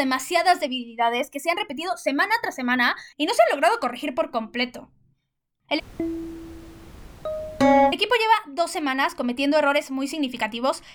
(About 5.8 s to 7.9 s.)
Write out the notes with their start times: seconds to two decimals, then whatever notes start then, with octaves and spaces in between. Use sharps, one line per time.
6.00 E4
7.25 D#5
7.61 C4 C#4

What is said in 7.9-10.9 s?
equipo lleva dos semanas cometiendo errores muy significativos